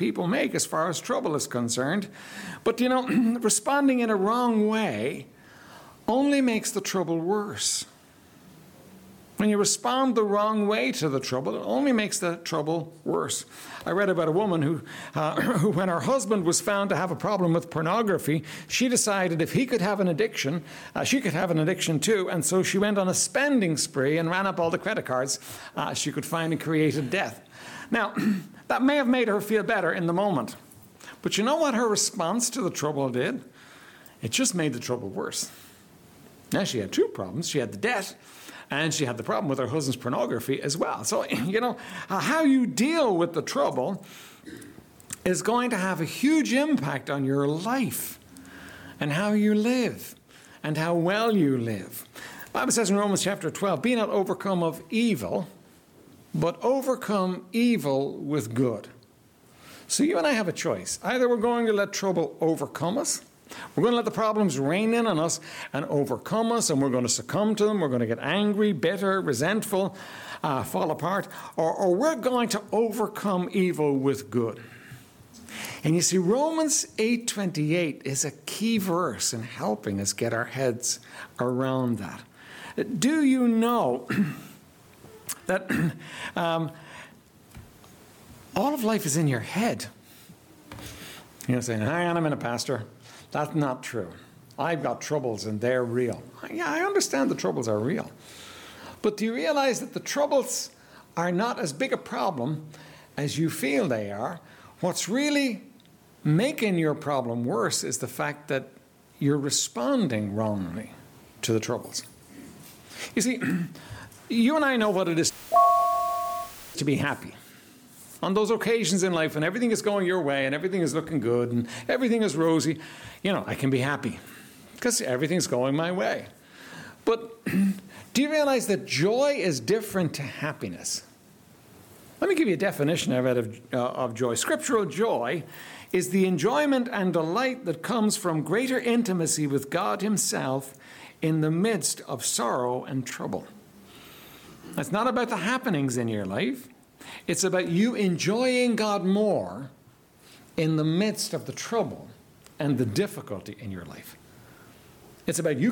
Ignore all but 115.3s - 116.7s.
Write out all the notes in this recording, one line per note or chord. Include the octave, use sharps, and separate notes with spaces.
E5 F5 C#6